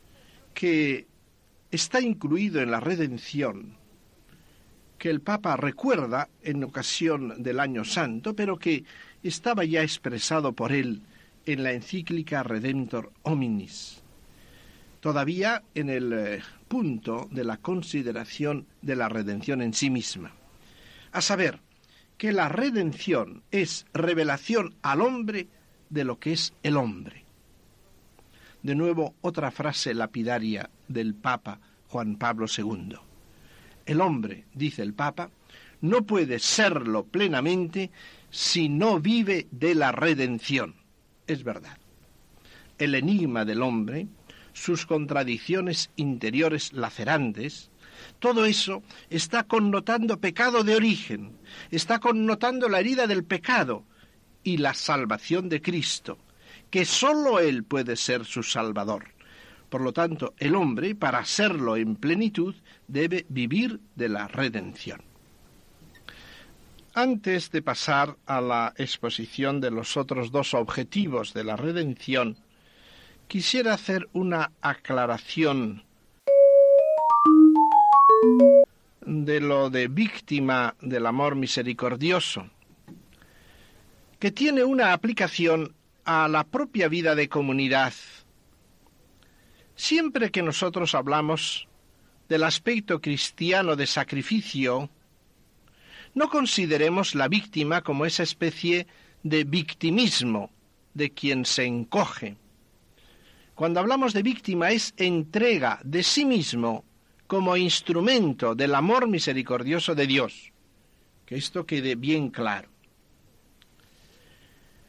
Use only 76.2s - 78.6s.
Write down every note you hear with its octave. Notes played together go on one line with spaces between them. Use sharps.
C#5
D#5
A#5
D6
D#4
A5
G#5
C#6
A4
B3
C#5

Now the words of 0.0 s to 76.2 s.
que está incluido en la redención, que el Papa recuerda en ocasión del Año Santo, pero que estaba ya expresado por él en la encíclica Redemptor Hominis, todavía en el eh, punto de la consideración de la redención en sí misma. A saber, que la redención es revelación al hombre de lo que es el hombre. De nuevo, otra frase lapidaria del Papa Juan Pablo II. El hombre, dice el Papa, no puede serlo plenamente si no vive de la redención. Es verdad. El enigma del hombre, sus contradicciones interiores lacerantes, todo eso está connotando pecado de origen, está connotando la herida del pecado y la salvación de Cristo, que sólo Él puede ser su Salvador. Por lo tanto, el hombre, para serlo en plenitud, debe vivir de la redención. Antes de pasar a la exposición de los otros dos objetivos de la redención, quisiera hacer una aclaración